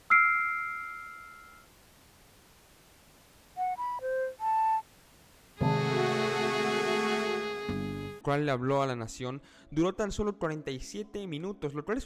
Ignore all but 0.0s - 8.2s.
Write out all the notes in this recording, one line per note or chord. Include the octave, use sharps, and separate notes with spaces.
E6 F6 C7 D7
F#5
B5
C5
A5
G#1 C3 A3 F#4 G#4 A5
G1 G2